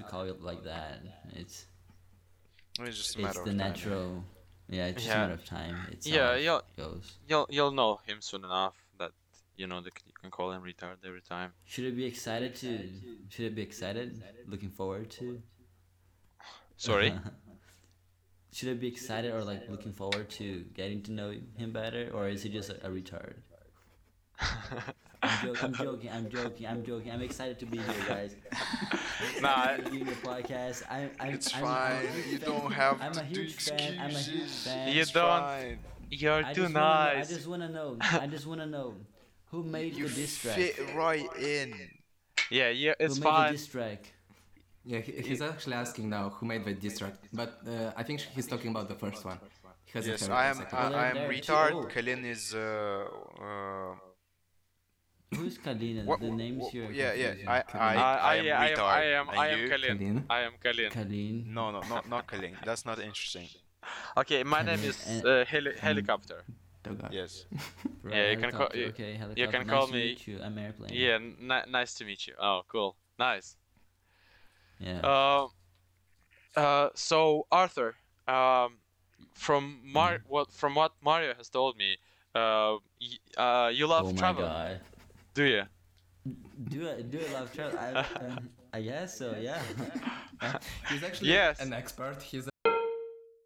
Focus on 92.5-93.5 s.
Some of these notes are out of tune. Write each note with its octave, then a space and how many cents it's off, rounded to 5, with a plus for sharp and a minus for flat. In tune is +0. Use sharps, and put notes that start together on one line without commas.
A#4 -30